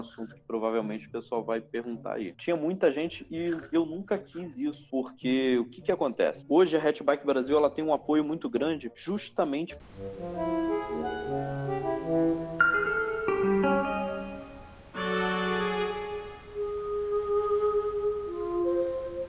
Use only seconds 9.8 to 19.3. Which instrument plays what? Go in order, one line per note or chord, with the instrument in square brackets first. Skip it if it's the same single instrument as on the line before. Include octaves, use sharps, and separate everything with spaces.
[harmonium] G2
F3
E4
G#4
D#2
F#5
C#3
G4
E4
E3
[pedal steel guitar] F6
G#4
A4
G4
G3
C#4
D#5
[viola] F#3 D5 [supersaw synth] F#4 A4
[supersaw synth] G#4
[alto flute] G#4
F4
C5